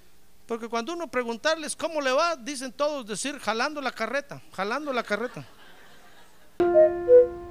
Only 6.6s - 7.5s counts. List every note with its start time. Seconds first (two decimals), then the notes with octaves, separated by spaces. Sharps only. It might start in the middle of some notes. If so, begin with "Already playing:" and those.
Already playing: F4
6.74 D#5
7.08 B4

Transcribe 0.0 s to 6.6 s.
Porque cuando uno preguntarles cómo le va, dicen todos decir jalando la carreta, jalando la carreta.